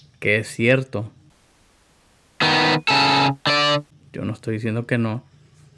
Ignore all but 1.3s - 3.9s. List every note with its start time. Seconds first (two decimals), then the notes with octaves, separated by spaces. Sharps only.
2.42 D#3 B3
2.89 C#3 A4
3.47 D3 D5